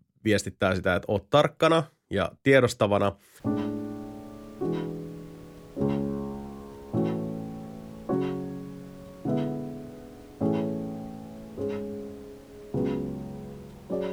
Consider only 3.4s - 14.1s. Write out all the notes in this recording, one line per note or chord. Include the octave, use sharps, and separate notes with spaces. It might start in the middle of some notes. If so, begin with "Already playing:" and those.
A2 G#3 D4
E3 G#3 D4 F#4
C#2 C#3 G#3 C#4
A2 E3 A3 C#4 F#4
C#3 F#3 C#4 F#4 C#5
D3 G#3 B3 E4
A2 E3 A3 C#4 G#4
G#2 G#3 C#4
C#2 C#3 F#3 B3
F#3 C#4 G#4 D5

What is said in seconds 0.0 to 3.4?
viestittää sitä, että oot tarkkana ja tiedostavana,